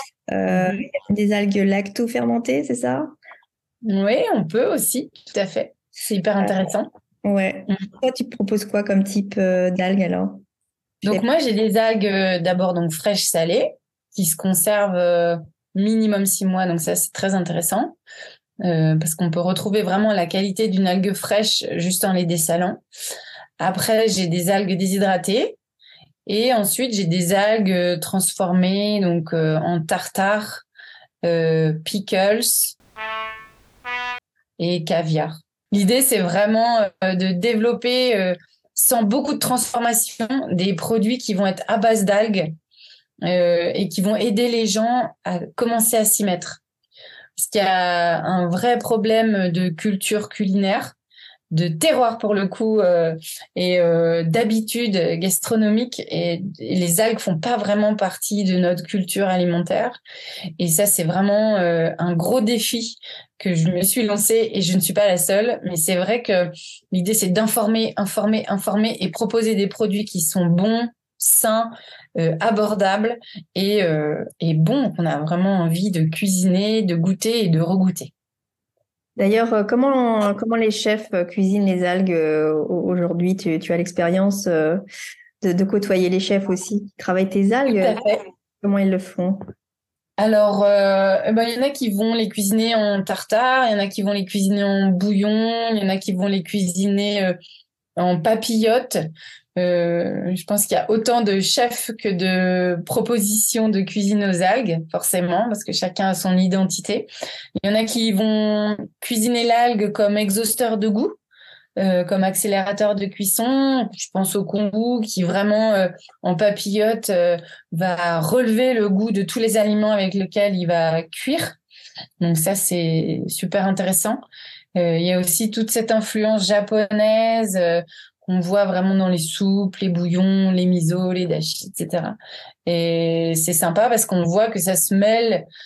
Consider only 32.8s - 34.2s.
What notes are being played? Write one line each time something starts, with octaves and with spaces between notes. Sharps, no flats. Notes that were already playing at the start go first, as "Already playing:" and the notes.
A3
B3